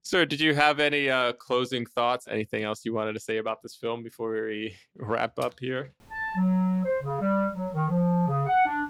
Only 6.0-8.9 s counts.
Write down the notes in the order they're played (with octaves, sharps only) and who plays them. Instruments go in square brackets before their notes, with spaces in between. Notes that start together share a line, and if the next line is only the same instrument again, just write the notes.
[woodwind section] A5
F#3
C5
C#3
G3
F#3
D#3
F3
C#3
F#5
D4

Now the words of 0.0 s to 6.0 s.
Sir, did you have any uh, closing thoughts? Anything else you wanted to say about this film before we wrap up here?